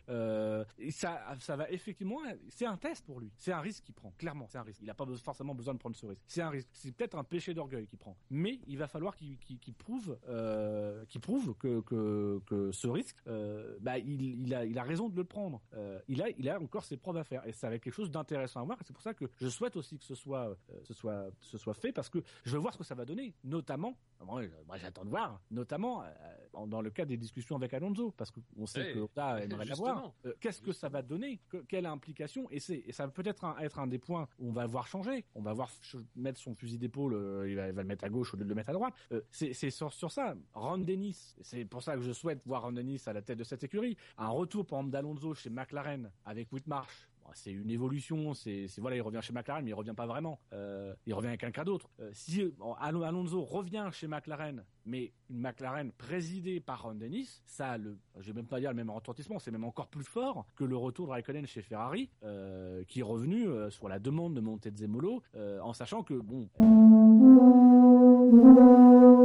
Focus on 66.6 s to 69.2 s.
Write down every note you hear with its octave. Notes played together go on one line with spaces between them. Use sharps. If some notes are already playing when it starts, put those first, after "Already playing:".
Already playing: A3
C4
B3
A#3
C4
B3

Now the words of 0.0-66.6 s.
Euh, ça, ça va effectivement, c'est un test pour lui. C'est un risque qu'il prend. Clairement, c'est un risque. Il n'a pas forcément besoin de prendre ce risque. C'est un risque. C'est peut-être un péché d'orgueil qu'il prend. Mais il va falloir qu'il prouve, euh, qu'il prouve que, que, que ce risque, bah, il, il a, il a raison de le prendre. Il a, il a encore ses preuves à faire. Et ça va être quelque chose d'intéressant à voir. C'est pour ça que je souhaite aussi que ce soit, euh, ce soit, ce soit fait parce que je veux voir ce que ça va donner. Notamment, moi, j'attends de voir, notamment euh, dans le cas des discussions avec Alonso, parce qu'on sait Oui, que Honda aimerait l'avoir. Euh, Qu'est-ce que ça va donner? Que- Quelle implication? Et c'est et ça va peut-être être un des points où on va voir changer. On va voir mettre son fusil d'épaule, euh, il, va, il va le mettre à gauche au lieu de le mettre à droite. Euh, c'est c'est sur, sur ça. Ron Dennis, c'est pour ça que je souhaite voir Ron Dennis à la tête de cette écurie. Un retour, par exemple, d'Alonso chez McLaren avec Whitmarsh. Bon, C'est une évolution, c'est voilà, il revient chez McLaren, mais il revient pas vraiment. Euh, il revient avec quelqu'un d'autre. Euh, si Alonso revient chez McLaren, mais une McLaren présidée par Ron Dennis, ça, je vais même pas dire le même retentissement, c'est même encore plus fort que le retour de Raikkonen chez Ferrari, euh, qui est revenu sur la demande de Montezemolo, en sachant que bon,